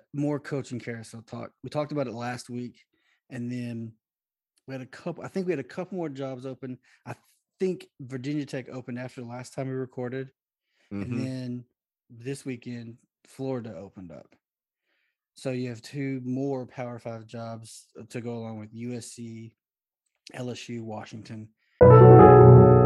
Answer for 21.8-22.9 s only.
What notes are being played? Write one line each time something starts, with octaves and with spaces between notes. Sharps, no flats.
B1 B4
A4
B2 F#3 F#4
F#4
B1 G#4
B2 F#3
B1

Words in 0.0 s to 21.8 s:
more coaching carousel talk. We talked about it last week, and then we had a couple. I think we had a couple more jobs open. I think Virginia Tech opened after the last time we recorded, mm-hmm. and then this weekend Florida opened up. So you have two more Power Five jobs to go along with USC, LSU, Washington,